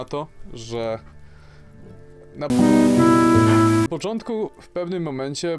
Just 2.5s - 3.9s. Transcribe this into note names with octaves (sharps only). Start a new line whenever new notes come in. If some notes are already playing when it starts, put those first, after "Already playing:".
Already playing: B2 B3
G3 D#4
B2 E4
A2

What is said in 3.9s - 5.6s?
początku w pewnym momencie